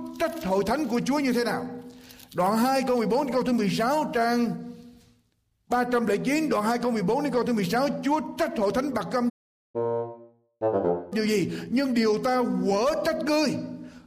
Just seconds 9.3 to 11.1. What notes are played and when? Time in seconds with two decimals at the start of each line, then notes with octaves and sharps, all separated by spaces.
9.75 A#2
10.62 A2
10.73 G2
10.83 F2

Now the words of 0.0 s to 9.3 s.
trách hội thánh của Chúa như thế nào? Đoạn 2 câu 14 đến câu thứ 16 trang 309 đoạn 2 câu 14 đến câu thứ 16 Chúa trách hội thánh bạc câm